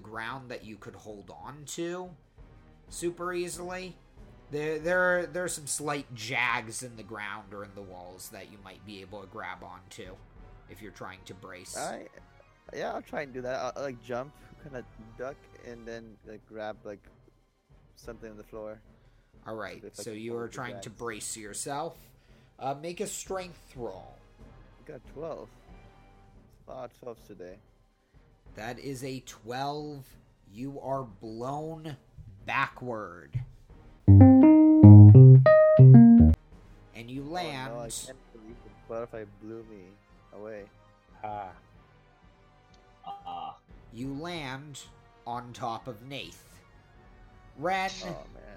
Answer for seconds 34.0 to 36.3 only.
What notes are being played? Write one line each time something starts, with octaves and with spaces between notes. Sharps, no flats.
G2
C4
D#4
G#2
C3
D#5
C3
A#3
D#2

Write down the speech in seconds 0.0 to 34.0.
ground that you could hold on to super easily. There, there, there are some slight jags in the ground or in the walls that you might be able to grab onto if you're trying to brace. I, yeah, I'll try and do that. I'll, I'll like jump, kind of duck, and then like grab like something on the floor. All right, if I so you are trying to brace yourself. Uh, make a strength roll. I got 12. A lot of today. That is a 12. You are blown backward.